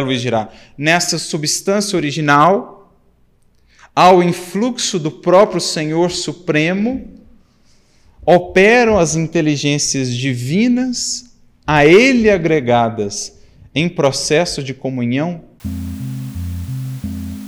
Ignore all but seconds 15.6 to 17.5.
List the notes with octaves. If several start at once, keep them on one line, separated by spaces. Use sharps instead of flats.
F2 G#3 C4
C3
F2
C3
F2 G#3 C4